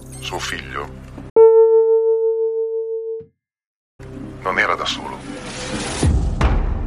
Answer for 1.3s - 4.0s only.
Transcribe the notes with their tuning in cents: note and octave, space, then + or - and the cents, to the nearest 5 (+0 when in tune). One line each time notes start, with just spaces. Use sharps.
A4 +35